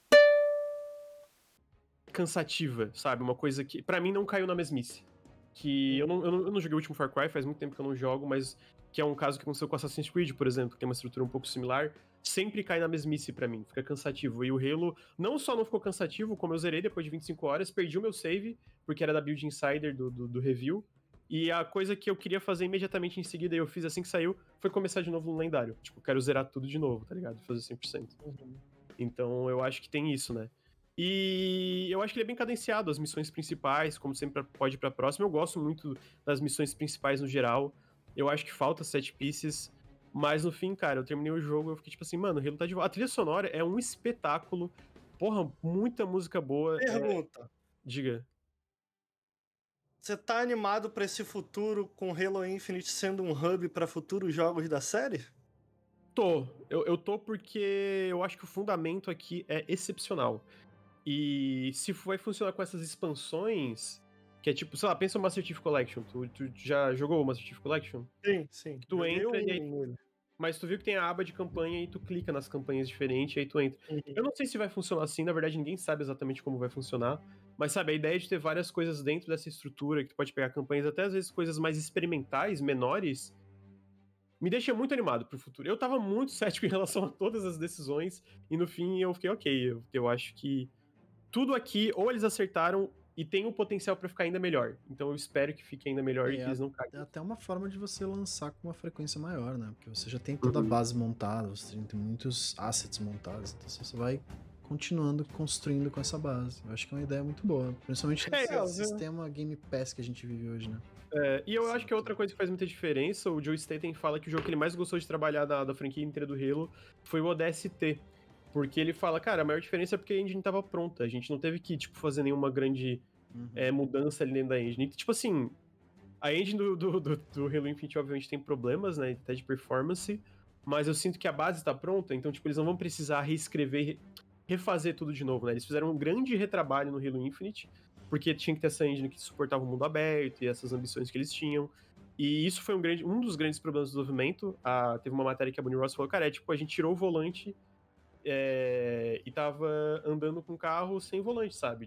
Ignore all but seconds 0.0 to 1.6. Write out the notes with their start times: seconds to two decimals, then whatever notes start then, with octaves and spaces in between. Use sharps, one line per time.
0.12 D5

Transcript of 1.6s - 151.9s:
cansativa, sabe? Uma coisa que, para mim, não caiu na mesmice. Que eu não, eu não, eu, não, joguei o último Far Cry, faz muito tempo que eu não jogo, mas que é um caso que aconteceu com Assassin's Creed, por exemplo, que tem uma estrutura um pouco similar, sempre cai na mesmice para mim, fica cansativo. E o Halo não só não ficou cansativo, como eu zerei depois de 25 horas, perdi o meu save, porque era da Build Insider do, do, do review, e a coisa que eu queria fazer imediatamente em seguida, e eu fiz assim que saiu, foi começar de novo no lendário. Tipo, quero zerar tudo de novo, tá ligado? Fazer 100%. Uhum. Então eu acho que tem isso, né? E eu acho que ele é bem cadenciado, as missões principais, como sempre pode ir pra próxima. Eu gosto muito das missões principais no geral. Eu acho que falta set pieces. Mas no fim, cara, eu terminei o jogo e eu fiquei tipo assim, mano, o Halo tá de volta. A trilha sonora é um espetáculo. Porra, muita música boa. É Pergunta. É... Diga. Você tá animado para esse futuro com Halo Infinite sendo um hub para futuros jogos da série? Tô. Eu, eu tô porque eu acho que o fundamento aqui é excepcional. E se vai funcionar com essas expansões, que é tipo, sei lá, pensa no Master Chief Collection. Tu, tu já jogou o Master Chief Collection? Sim, sim. Tu entra e aí. Mas tu viu que tem a aba de campanha e tu clica nas campanhas diferentes e aí tu entra. Uhum. Eu não sei se vai funcionar assim, na verdade ninguém sabe exatamente como vai funcionar. Mas sabe, a ideia de ter várias coisas dentro dessa estrutura, que tu pode pegar campanhas, até às vezes coisas mais experimentais, menores, me deixa muito animado pro futuro. Eu tava muito cético em relação a todas as decisões, e no fim eu fiquei ok. Eu, eu acho que tudo aqui, ou eles acertaram, e tem o potencial para ficar ainda melhor. Então eu espero que fique ainda melhor é, e que eles não caem. É até uma forma de você lançar com uma frequência maior, né? Porque você já tem toda a uhum. base montada, você tem muitos assets montados, então você vai continuando construindo com essa base. Eu acho que é uma ideia muito boa. Principalmente é, esse é, sistema Game Pass que a gente vive hoje, né? É, e eu Sim. acho que outra coisa que faz muita diferença, o Joe Staten fala que o jogo que ele mais gostou de trabalhar da, da franquia inteira do Halo foi o ODST. Porque ele fala, cara, a maior diferença é porque a engine tava pronta. A gente não teve que, tipo, fazer nenhuma grande uhum. é, mudança ali dentro da engine. E, tipo assim, a engine do, do, do, do Halo Infinite, obviamente, tem problemas, né? Até de performance. Mas eu sinto que a base tá pronta, então, tipo, eles não vão precisar reescrever refazer tudo de novo, né? Eles fizeram um grande retrabalho no Halo Infinite, porque tinha que ter essa engine que suportava o mundo aberto e essas ambições que eles tinham. E isso foi um, grande, um dos grandes problemas do desenvolvimento. Ah, teve uma matéria que a Bonnie Ross falou, cara, é tipo, a gente tirou o volante é, e tava andando com o carro sem volante, sabe?